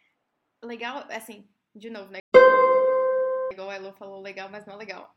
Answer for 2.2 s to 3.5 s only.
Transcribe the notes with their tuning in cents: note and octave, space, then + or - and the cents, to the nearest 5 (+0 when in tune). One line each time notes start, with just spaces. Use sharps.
C5 -10